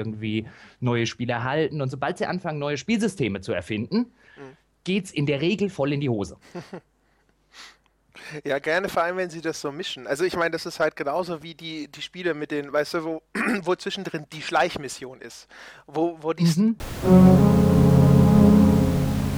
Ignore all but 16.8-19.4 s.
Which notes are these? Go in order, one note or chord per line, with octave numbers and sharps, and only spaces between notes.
F2 C#3 F#3
G#3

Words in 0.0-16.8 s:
irgendwie neue Spieler halten. Und sobald sie anfangen, neue Spielsysteme zu erfinden, geht's in der Regel voll in die Hose. Ja, gerne, vor allem, wenn sie das so mischen. Also ich meine, das ist halt genauso wie die, die Spiele mit den, weißt du, wo, wo zwischendrin die Schleichmission ist. Wo, wo die,